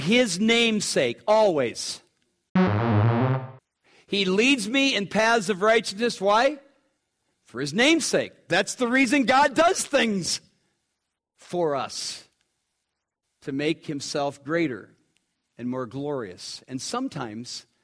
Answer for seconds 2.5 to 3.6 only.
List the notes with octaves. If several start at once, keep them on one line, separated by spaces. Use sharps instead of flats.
F#3
G#2
A#2
G#2
A#2
C3